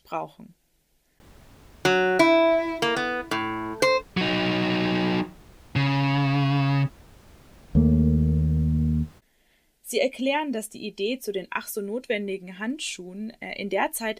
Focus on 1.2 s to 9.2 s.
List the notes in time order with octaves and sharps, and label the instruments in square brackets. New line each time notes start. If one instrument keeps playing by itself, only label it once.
[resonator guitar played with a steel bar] F#3
E4
A#3
B3
A2
C5
[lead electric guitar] F#3 D#4
C#3
[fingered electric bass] D#2 A3 A#3